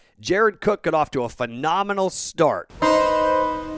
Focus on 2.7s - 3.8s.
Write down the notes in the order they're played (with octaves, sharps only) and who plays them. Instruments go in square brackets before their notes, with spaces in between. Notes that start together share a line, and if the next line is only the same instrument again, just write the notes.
[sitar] D#4 [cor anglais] B4 [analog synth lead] C5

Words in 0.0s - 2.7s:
Jared Cook got off to a phenomenal start.